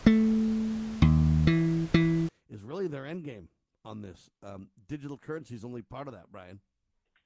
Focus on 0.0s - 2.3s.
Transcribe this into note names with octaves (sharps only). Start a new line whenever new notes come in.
A3
D#2
E3
E3